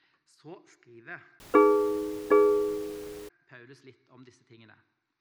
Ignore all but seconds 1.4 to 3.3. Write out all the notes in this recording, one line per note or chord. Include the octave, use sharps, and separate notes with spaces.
D#4 G#4 B4
D#4 G#4 B4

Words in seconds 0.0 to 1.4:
så skriver